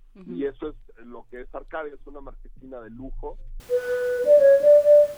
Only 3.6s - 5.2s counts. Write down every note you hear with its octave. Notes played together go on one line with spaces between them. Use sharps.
B4
D5
C#5
D5
D5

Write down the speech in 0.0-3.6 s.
Y eso es lo que es Arcadia, es una marquesina de lujo